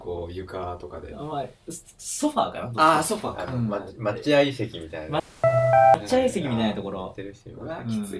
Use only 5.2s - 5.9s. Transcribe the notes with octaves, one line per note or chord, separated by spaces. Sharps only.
B2 E5
G5